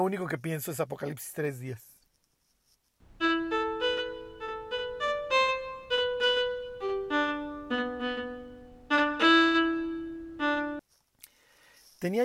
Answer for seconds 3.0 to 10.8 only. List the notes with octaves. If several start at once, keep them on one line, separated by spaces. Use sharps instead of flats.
E4
A4
B4
A4
B4
D5
C5
B4
B4
G4
D4
B3
B3
D4
E4
D4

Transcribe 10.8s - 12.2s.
Tenía